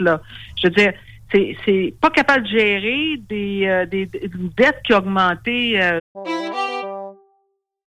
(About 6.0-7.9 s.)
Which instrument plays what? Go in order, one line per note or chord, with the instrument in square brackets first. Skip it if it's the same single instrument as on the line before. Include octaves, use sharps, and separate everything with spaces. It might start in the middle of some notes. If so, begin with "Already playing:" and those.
[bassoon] G3
[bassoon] F3 [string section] E4
[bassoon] G3
[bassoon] B3 [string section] G4
[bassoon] B3
G3